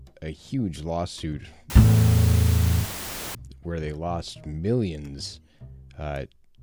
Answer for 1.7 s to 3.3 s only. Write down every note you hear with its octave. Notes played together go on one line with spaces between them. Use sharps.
E2 A2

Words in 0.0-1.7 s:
a huge lawsuit